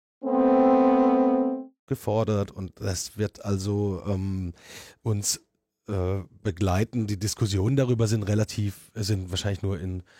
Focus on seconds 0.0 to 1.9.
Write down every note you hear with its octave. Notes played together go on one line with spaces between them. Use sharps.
A3 B3 C4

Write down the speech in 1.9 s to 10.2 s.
gefordert, und das wird also ähm, uns äh, begleiten. Die Diskussionen darüber sind relativ, sind wahrscheinlich nur in